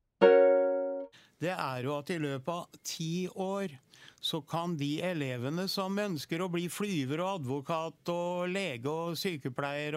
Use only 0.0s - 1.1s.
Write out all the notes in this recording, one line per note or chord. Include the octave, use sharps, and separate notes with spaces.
C#4 F#4 A#4 C#5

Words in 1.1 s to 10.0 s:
det er jo at i løpet av ti år så kan de elevene som ønsker å bli flyver og advokat og lege og sykepleier